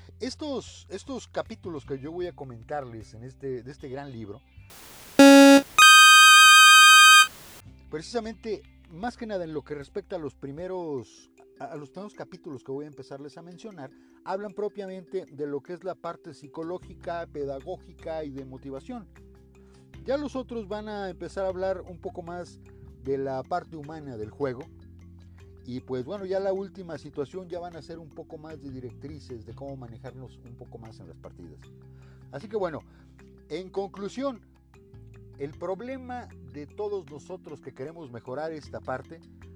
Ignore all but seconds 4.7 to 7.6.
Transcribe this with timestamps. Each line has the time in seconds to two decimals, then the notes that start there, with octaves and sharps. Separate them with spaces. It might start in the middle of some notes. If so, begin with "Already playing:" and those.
5.19 C#4
5.79 D#6 G6